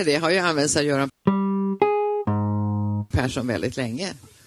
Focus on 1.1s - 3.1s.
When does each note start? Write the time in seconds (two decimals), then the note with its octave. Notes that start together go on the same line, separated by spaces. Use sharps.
1.27 G3
1.82 G#4
2.27 G#2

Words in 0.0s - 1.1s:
det har ju använts av Göran